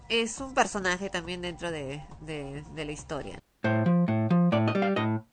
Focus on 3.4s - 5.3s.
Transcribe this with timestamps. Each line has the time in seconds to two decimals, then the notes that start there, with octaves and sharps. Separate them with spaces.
3.64 A2 C5
3.86 F3
4.08 A2
4.30 F3
4.52 A2 D5
4.68 D#5
4.75 G3
4.82 F5
4.96 A2 D#5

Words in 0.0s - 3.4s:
Es un personaje también dentro de, de- de la historia.